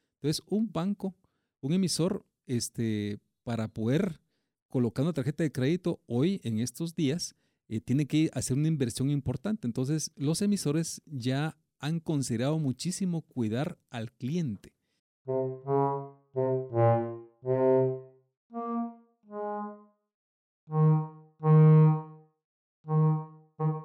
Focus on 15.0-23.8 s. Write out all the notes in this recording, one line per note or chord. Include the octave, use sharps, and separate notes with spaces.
C3
C#3
C3
A#2
C3
A#3
G#3
D#3
D#3
D#3
D#3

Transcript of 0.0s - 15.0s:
Entonces, un banco, un emisor, este, para poder colocar una tarjeta de crédito hoy, en estos días, eh, tiene que hacer una inversión importante. Entonces, los emisores ya han considerado muchísimo cuidar al cliente.